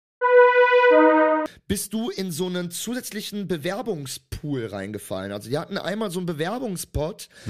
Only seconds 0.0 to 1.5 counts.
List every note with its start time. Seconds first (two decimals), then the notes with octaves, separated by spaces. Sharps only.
0.21 B4
0.90 D#4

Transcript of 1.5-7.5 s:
bist du in so einen zusätzlichen Bewerbungspool reingefallen. Also die hatten einmal so einen Bewerbungspot